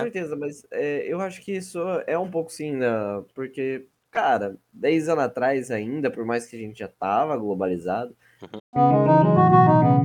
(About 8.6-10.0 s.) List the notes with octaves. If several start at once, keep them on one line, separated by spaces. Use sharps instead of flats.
C#3 B3
D#3 G#3
E3 D#4
F#3 G#3
A2 F#4
B2 F#4
B2 D#4
C#3 B3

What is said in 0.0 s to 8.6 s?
certeza, mas é, eu acho que isso é um pouco sim, né? porque, cara, 10 anos atrás ainda, por mais que a gente já tava globalizado, uhum.